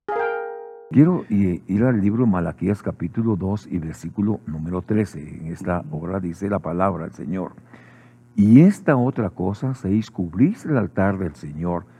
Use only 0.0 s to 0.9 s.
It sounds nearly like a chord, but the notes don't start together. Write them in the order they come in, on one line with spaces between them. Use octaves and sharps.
G#4 F5 A#4 G5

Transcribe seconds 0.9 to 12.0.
Quiero eh, ir al libro de Malaquías capítulo 2 y versículo número 13. En esta obra dice la palabra del Señor. Y esta otra cosa, seis, cubrís el altar del Señor.